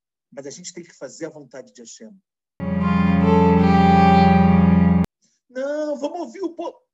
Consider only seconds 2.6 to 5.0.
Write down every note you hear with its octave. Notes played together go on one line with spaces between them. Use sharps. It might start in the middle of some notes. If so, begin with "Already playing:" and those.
Already playing: F2 C#3 G3 C#4
F4
A4
G4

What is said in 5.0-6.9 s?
Não, vamos ouvir o povo.